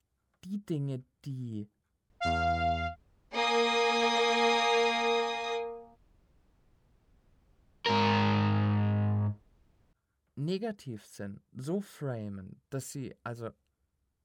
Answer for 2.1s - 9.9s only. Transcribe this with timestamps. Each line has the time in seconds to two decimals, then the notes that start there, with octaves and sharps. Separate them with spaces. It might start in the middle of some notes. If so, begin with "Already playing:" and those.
2.20 E2 F5
3.33 A#3 G#5 D#6
7.87 G#2 A#4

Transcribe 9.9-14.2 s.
negativ sind, so framen, dass sie also